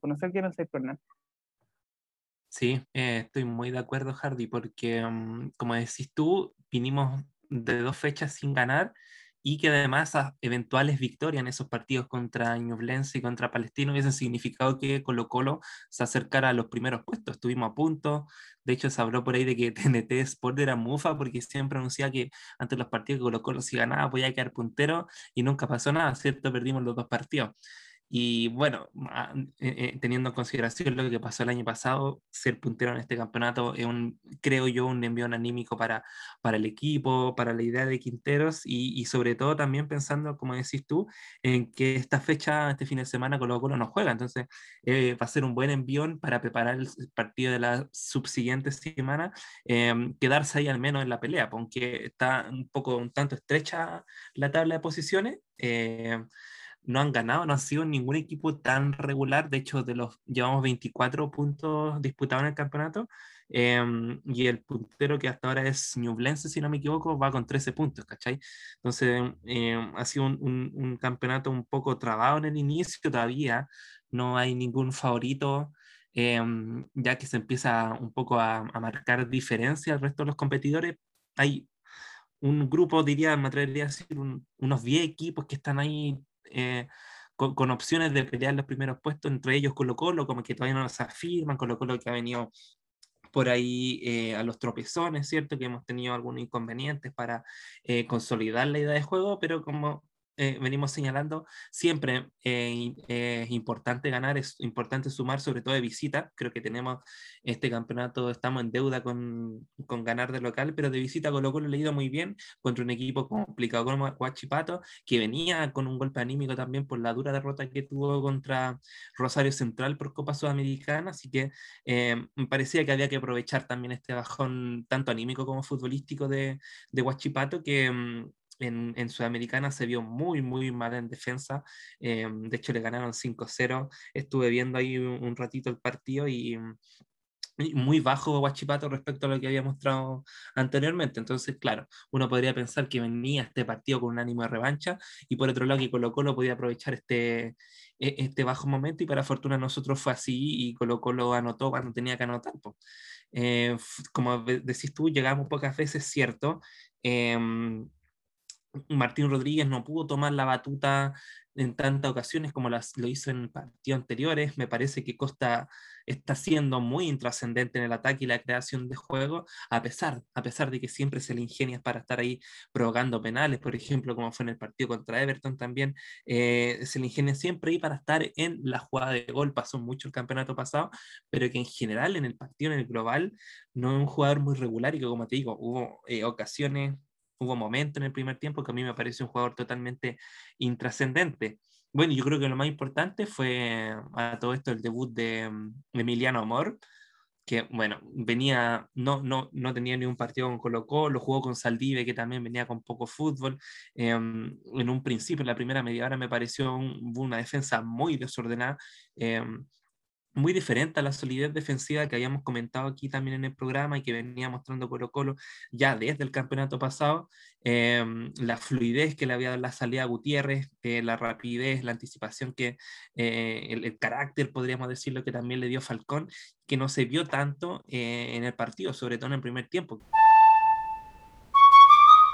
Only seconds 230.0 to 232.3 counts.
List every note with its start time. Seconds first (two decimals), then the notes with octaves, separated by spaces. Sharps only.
230.13 A5
231.55 C#6
231.72 C#6
231.89 D6
232.07 D#6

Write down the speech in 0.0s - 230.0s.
No sé qué pensáis, Fernando. Sí, eh, estoy muy de acuerdo, Hardy, porque, mm, como decís tú, vinimos de dos fechas sin ganar y que además eventuales victorias en esos partidos contra Ñublense y contra Palestino hubiesen significado que Colo Colo se acercara a los primeros puestos. Estuvimos a punto, de hecho se habló por ahí de que TNT Sport era mufa porque siempre anunciaba que antes los partidos que Colo Colo si ganaba podía quedar puntero y nunca pasó nada, ¿cierto? Perdimos los dos partidos. Y bueno, eh, eh, teniendo en consideración lo que pasó el año pasado, ser puntero en este campeonato es un, creo yo, un envión anímico para, para el equipo, para la idea de Quinteros y, y, sobre todo también pensando, como decís tú, en que esta fecha, este fin de semana, Colo Colo no juega. Entonces, eh, va a ser un buen envión para preparar el partido de la subsiguiente semana, em, quedarse ahí al menos en la pelea, aunque está un poco, un tanto estrecha la tabla de posiciones no han ganado, no ha sido ningún equipo tan regular. De hecho, de los llevamos 24 puntos disputados en el campeonato. Em, y el puntero que hasta ahora es Ñublense, si no me equivoco, va con 13 puntos, ¿cachai? Entonces, em, ha sido un, un, campeonato un poco trabado en el inicio, todavía no hay ningún favorito, em, ya que se empieza un poco a, a marcar diferencia al resto de los competidores. Hay un grupo, diría, me atrevería a decir, unos 10 equipos que están ahí eh, con, opciones de pelear los primeros puestos, entre ellos Colo Colo, como que todavía no se afirman, Colo Colo que ha venido por ahí eh, a los tropezones, ¿cierto? Que hemos tenido algunos inconvenientes para eh, consolidar la idea de juego, pero como eh, venimos señalando, siempre eh, es importante ganar, es importante sumar, sobre todo de visita. Creo que tenemos este campeonato, estamos en deuda con, con ganar de local, pero de visita Colo Colo le ha ido muy bien contra un equipo complicado como Huachipato, que venía con un golpe anímico también por la dura derrota que tuvo contra Rosario Central por Copa Sudamericana, así que eh, me parecía que había que aprovechar también este bajón tanto anímico como futbolístico de, de Huachipato, que mm, en, en, Sudamericana se vio muy, muy mal en defensa. Eh, de hecho, le ganaron 5-0. Estuve viendo ahí un, ratito el partido y, muy bajo Guachipato respecto a lo que había mostrado anteriormente. Entonces, claro, uno podría pensar que venía este partido con un ánimo de revancha y por otro lado que Colo Colo podía aprovechar este, e, este bajo momento y para fortuna nosotros fue así y Colo Colo anotó cuando tenía que anotar. Eh, como decís tú, llegamos pocas veces, cierto. Eh, Martín Rodríguez no pudo tomar la batuta en tantas ocasiones como las, lo hizo en partidos anteriores. Me parece que Costa está siendo muy intrascendente en el ataque y la creación de juego, a pesar, a pesar de que siempre se le ingenia para estar ahí provocando penales, por ejemplo, como fue en el partido contra Everton también, eh, se le ingenia siempre ahí para estar en la jugada de gol. Pasó mucho el campeonato pasado, pero que en general en el partido, en el global, no es un jugador muy regular y que, como te digo, hubo eh, ocasiones hubo momentos en el primer tiempo que a mí me parece un jugador totalmente intrascendente. Bueno, yo creo que lo más importante fue a todo esto el debut de mm, Emiliano Amor, que bueno, venía, no, no, no tenía ni un partido con Colo Colo, jugó con Saldive, que también venía con poco fútbol. Em, en un principio, en la primera media hora, me pareció una defensa muy desordenada. Em, muy diferente a la solidez defensiva que habíamos comentado aquí también en el programa y que venía mostrando Colo Colo ya desde el campeonato pasado, em, la fluidez que le había dado la salida a Gutiérrez, eh, la rapidez, la anticipación que, eh, el, carácter, podríamos decirlo, que también le dio Falcón, que no se vio tanto eh, en el partido, sobre todo en el primer tiempo,